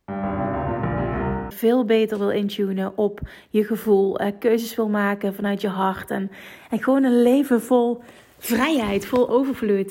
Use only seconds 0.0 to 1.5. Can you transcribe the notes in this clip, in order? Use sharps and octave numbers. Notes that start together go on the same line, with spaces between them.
G2
G#1
C3
C#2
A#2
A#1
C3
C2